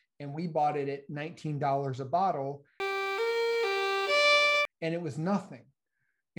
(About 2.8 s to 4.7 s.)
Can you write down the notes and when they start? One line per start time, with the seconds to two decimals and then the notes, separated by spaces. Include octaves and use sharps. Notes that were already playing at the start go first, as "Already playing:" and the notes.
Already playing: G4
3.18 A#4
3.63 G4
4.08 D5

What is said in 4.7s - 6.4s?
and it was nothing